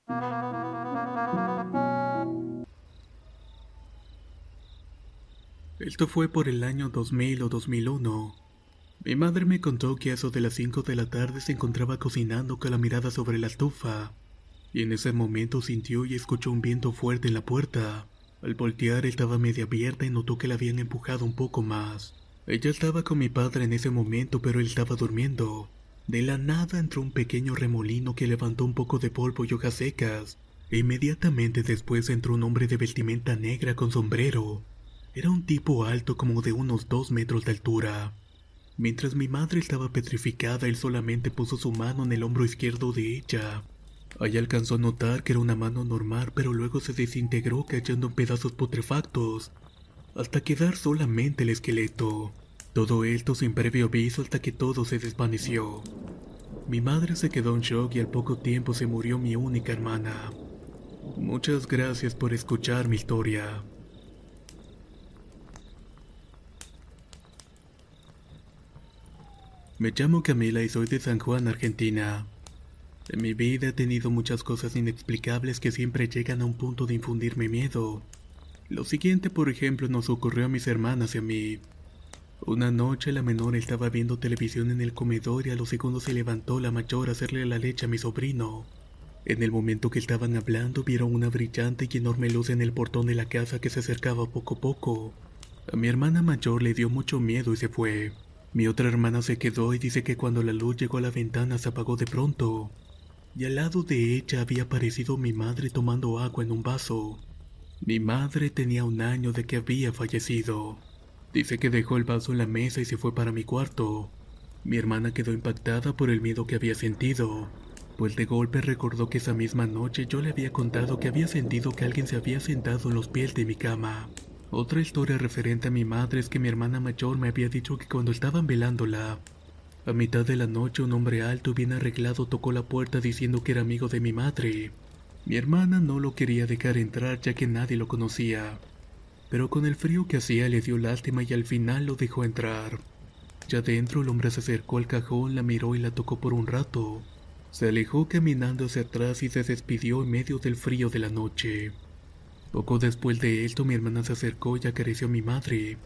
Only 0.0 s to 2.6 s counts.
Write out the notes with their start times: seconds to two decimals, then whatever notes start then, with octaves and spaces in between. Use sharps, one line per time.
0.09 B2 A#3
0.20 B3
0.30 A#3
0.41 B3
0.50 A#3 E4
0.62 B3
0.72 A#3
0.83 B3
0.91 A#3 C#4
1.04 B3
1.15 A#3
1.25 B3
1.32 F#3 A#3
1.47 B3
1.57 A#3
1.73 B2 C#4
2.14 E4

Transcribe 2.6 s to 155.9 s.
Esto fue por el año 2000 o 2001. Mi madre me contó que a eso de las 5 de la tarde se encontraba cocinando con la mirada sobre la estufa, y en ese momento sintió y escuchó un viento fuerte en la puerta. Al voltear estaba media abierta y notó que la habían empujado un poco más. Ella estaba con mi padre en ese momento, pero él estaba durmiendo. De la nada entró un pequeño remolino que levantó un poco de polvo y hojas secas. E inmediatamente después entró un hombre de vestimenta negra con sombrero, era un tipo alto como de unos dos metros de altura. Mientras mi madre estaba petrificada, él solamente puso su mano en el hombro izquierdo de ella. Allá alcanzó a notar que era una mano normal, pero luego se desintegró cayendo en pedazos putrefactos, hasta quedar solamente el esqueleto. Todo esto sin previo aviso hasta que todo se desvaneció. Mi madre se quedó en shock y al poco tiempo se murió mi única hermana. Muchas gracias por escuchar mi historia. Me llamo Camila y soy de San Juan, Argentina. En mi vida he tenido muchas cosas inexplicables que siempre llegan a un punto de infundirme miedo. Lo siguiente, por ejemplo, nos ocurrió a mis hermanas y a mí. Una noche la menor estaba viendo televisión en el comedor y a los segundos se levantó la mayor a hacerle la leche a mi sobrino. En el momento que estaban hablando vieron una brillante y enorme luz en el portón de la casa que se acercaba poco a poco. A mi hermana mayor le dio mucho miedo y se fue. Mi otra hermana se quedó y dice que cuando la luz llegó a la ventana se apagó de pronto. Y al lado de ella había aparecido mi madre tomando agua en un vaso. Mi madre tenía un año de que había fallecido. Dice que dejó el vaso en la mesa y se fue para mi cuarto. Mi hermana quedó impactada por el miedo que había sentido, pues de golpe recordó que esa misma noche yo le había contado que había sentido que alguien se había sentado en los pies de mi cama. Otra historia referente a mi madre es que mi hermana mayor me había dicho que cuando estaban velándola, a mitad de la noche un hombre alto y bien arreglado tocó la puerta diciendo que era amigo de mi madre. Mi hermana no lo quería dejar entrar ya que nadie lo conocía, pero con el frío que hacía le dio lástima y al final lo dejó entrar. Ya dentro el hombre se acercó al cajón, la miró y la tocó por un rato. Se alejó caminando hacia atrás y se despidió en medio del frío de la noche. Poco después de esto mi hermana se acercó y acarició a mi madre.